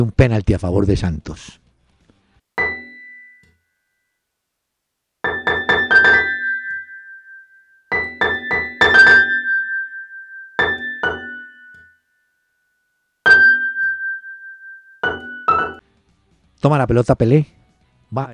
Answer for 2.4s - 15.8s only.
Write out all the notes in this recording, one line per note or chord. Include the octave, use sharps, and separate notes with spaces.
B6
A6
A6
A6
G6
A6
B6
B6
A6
B6
A6
G6
A6
A6
F#6
G6
F#6
E6
F#6